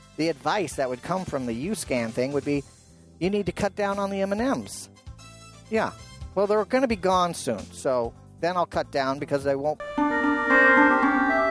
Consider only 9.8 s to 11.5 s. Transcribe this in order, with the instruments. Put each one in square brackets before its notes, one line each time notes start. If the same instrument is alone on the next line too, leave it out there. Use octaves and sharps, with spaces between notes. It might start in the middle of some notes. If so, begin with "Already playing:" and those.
Already playing: [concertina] D5
[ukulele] D4
[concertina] A#4
[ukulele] D4
[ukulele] C#4 [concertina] C5
[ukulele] D4
[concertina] G4
[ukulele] C#4
[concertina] E5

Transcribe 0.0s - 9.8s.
The advice that would come from the U-Scan thing would be, "You need to cut down on the M and M's." Yeah. Well, they're going to be gone soon, so then I'll cut down because they won't